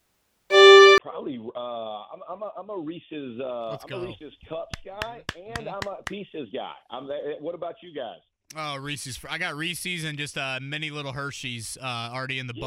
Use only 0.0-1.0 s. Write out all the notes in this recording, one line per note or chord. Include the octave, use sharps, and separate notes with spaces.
G4 D5